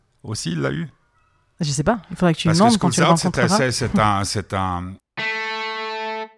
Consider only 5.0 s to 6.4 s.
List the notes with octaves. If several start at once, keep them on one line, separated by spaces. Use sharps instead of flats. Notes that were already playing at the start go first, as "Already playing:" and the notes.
A3